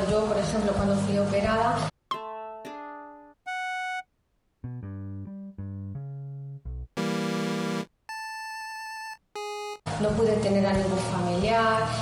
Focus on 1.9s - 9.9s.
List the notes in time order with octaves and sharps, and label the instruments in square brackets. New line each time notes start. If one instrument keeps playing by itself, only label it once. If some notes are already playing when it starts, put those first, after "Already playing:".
[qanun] A3 E5 [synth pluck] C6
[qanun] D4 G#4
[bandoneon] F#5
[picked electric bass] B2
G2
G3
G2
C#3
B1
[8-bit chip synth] E3 G3 A#3
A5
G#4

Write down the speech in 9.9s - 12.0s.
no pude tener a ningún familiar